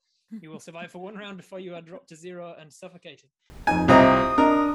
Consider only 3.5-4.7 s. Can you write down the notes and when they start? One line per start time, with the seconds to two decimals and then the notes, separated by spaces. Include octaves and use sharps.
3.67 F2 D#4 G#5
3.88 C2 C4 F4 D#5 E5 A#5 D#6
4.38 D4 A#4 D#5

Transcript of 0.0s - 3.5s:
you will survive for one round before you are dropped to zero and suffocated.